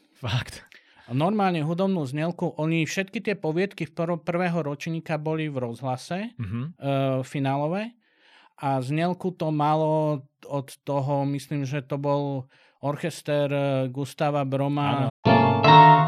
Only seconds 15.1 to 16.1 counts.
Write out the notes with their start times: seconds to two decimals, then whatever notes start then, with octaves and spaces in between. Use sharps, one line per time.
15.26 G#2 C3 F3 A3 A#3 C#4 F5 A5
15.64 D3 D#3 F#4 E5 F5 A#5 C6 C#6